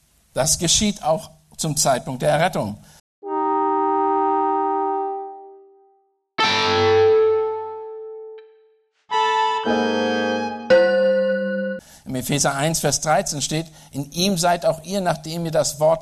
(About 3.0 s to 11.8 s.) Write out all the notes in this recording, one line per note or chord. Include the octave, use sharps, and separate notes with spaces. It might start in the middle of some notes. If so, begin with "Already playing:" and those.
D#4 G4
A4 G5
A4 A5 B5
G#2 A#3 A4 D#5 G#5 G6
G3 C5 F#6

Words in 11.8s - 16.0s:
Im Epheser 1, Vers 13 steht, in ihm seid auch ihr, nachdem ihr das Wort